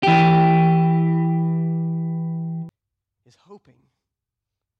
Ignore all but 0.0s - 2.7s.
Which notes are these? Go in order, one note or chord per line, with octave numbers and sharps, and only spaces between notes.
E3 G4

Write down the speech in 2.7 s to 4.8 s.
is hoping.